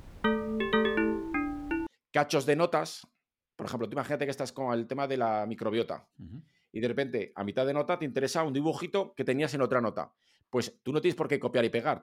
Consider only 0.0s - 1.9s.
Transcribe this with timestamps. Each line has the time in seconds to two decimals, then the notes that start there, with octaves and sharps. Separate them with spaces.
0.24 A3 A4
0.60 G4
0.73 A3 A4
0.85 G4
0.97 E4
1.34 D4
1.71 E4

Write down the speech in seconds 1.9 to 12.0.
cachos de notas. Por ejemplo, tú imagínate que estás con el tema de la microbiota. Y de repente, a mitad de nota, te interesa un dibujito que tenías en otra nota. Pues tú no tienes por qué copiar y pegar.